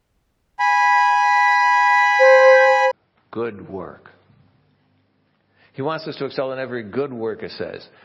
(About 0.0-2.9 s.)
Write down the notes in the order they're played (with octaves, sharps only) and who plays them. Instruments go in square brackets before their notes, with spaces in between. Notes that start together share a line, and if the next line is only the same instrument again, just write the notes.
[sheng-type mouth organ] G#5 B5
[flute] C5